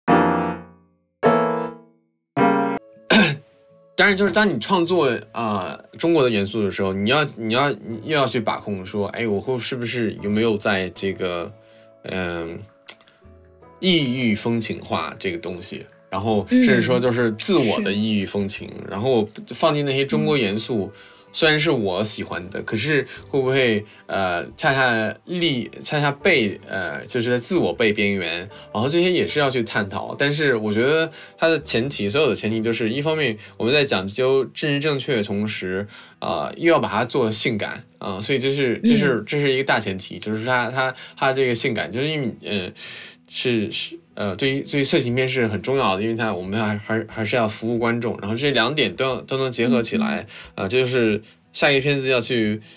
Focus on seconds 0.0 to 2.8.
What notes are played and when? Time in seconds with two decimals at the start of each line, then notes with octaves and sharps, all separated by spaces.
0.08 F2 E3 A#3 D4 G4
1.23 E3 A#3 E4 A4 C#5
2.37 C#3 G3 A#3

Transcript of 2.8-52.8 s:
当然，就是当你创作啊、呃中国的元素的时候，你要你要你又要去把控说，哎，我会是不是有没有在这个嗯、异域风情化这个东西，然后甚至说就是自我的异域风情，然后放进那些中国元素，虽然是我喜欢的，可是会不会呃恰恰立恰恰被呃就是在自我被边缘，然后这些也是要去探讨。但是我觉得它的前提，所有的前提就是一方面我们在讲究政治正确的同时，啊、又要把它做性感啊、所以这是这是这是一个大前提，就是它它它这个性感，就是因为呃是是呃，对于对于色情片是很重要的，因为它我们还还还是要服务观众，然后这两点都要都能结合起来，啊、这就是下一个片子要去